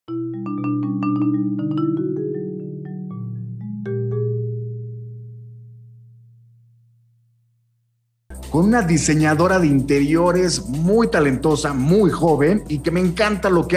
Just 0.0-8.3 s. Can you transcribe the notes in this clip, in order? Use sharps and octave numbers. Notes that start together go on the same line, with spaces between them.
B2 E4
G3
D4
B2
D4
G3 C#4
D4
B2
D#4
D4
G3
D3 D#4
D#4
E4
F#3
F#4
D3
G#4
F#3
D3
F#3
A#2
F3
G#3
A#2 G4
A#2 G#4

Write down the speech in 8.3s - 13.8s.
con una diseñadora de interiores muy talentosa, muy joven y que me encanta lo que